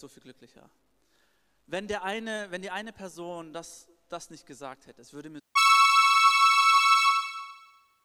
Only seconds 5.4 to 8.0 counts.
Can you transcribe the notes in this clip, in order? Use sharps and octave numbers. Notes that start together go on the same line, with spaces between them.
C#6 E6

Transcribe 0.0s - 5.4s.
so viel glücklicher. Wenn, der eine, wenn die eine Person das, das nicht gesagt hätte, es würde mir